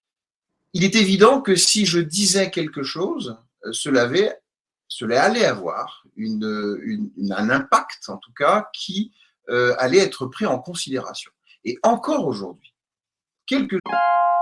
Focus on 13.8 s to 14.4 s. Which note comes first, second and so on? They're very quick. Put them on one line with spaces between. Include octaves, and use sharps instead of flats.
C6 G#5 F5